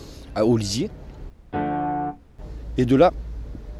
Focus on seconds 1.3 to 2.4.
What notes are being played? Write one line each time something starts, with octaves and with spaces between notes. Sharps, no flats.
D2 D3 F3 A3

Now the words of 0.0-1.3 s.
à Olisier.